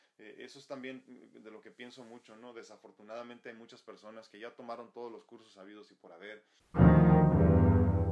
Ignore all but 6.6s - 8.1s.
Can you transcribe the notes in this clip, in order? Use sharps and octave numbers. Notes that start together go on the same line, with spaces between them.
D2 D#3 F3
E2 G2